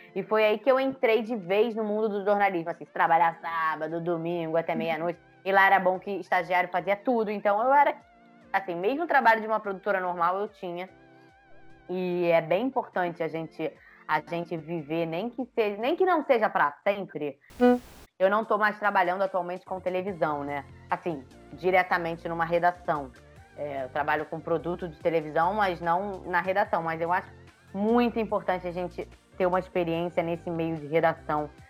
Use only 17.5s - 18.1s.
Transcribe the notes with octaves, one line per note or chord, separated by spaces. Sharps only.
B3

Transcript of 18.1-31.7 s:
Eu não estou mais trabalhando atualmente com televisão, né? Assim, diretamente numa redação. É, eu trabalho com produto de televisão, mas não na redação. Mas eu acho muito importante a gente ter uma experiência nesse meio de redação